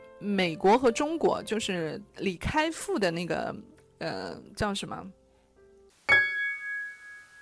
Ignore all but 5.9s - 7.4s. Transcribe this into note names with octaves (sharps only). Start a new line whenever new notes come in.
G#6 C#7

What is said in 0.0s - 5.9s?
美国和中国就是李开复的那个，呃，叫什么？